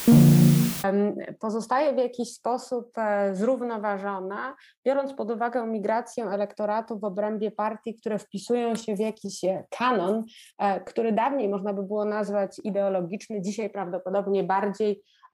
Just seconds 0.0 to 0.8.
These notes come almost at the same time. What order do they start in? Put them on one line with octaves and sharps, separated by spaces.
A#3 D3 F3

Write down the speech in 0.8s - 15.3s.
pozostaje w jakiś sposób e, zrównoważona, biorąc pod uwagę migrację elektoratu w obrębie partii, które wpisują się w jakiś e, kanon, e, który dawniej można by było nazwać ideologiczny, dzisiaj prawdopodobnie bardziej